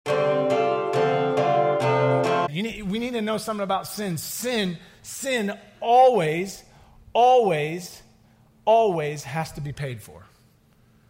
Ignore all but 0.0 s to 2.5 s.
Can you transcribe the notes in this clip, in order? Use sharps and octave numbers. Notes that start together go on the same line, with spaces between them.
D3 G3 C4
G3 F4 A4
D3 F3 C4 A4
D3 G3 F4
C3 F3 D4 A4
F3 A3 C4 A4